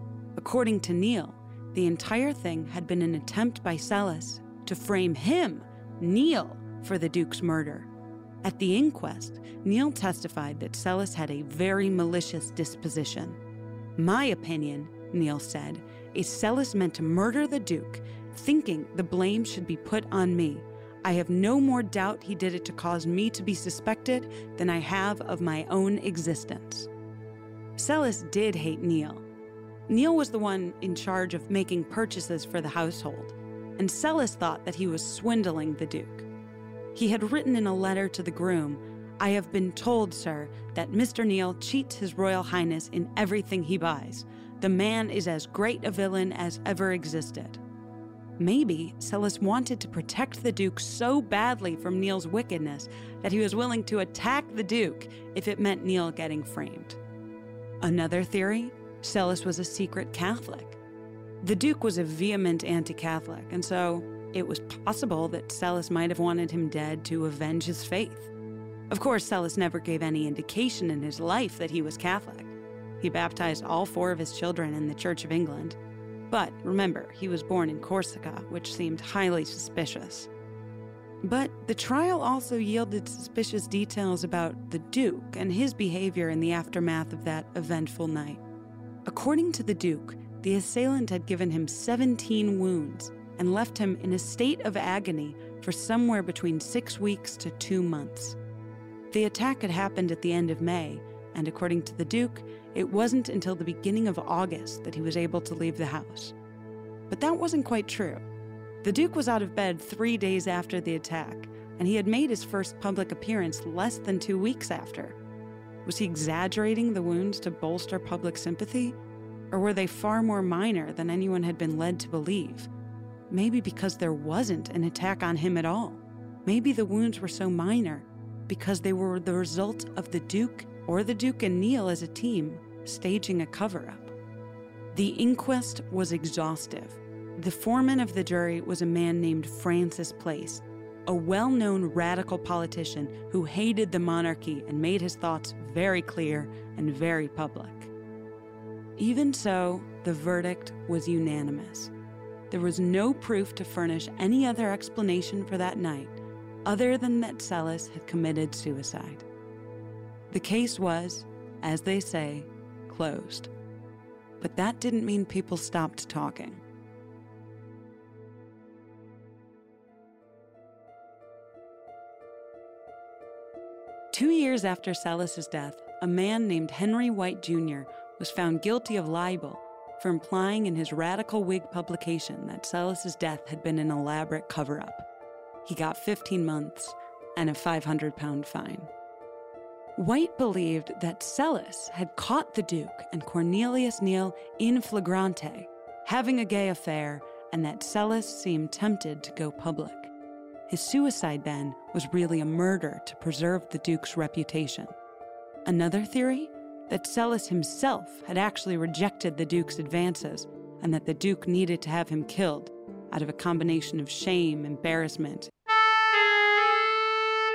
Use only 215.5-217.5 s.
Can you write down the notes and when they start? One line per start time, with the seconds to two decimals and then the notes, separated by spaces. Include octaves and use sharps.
215.68 A4
216.11 G#4
216.56 A4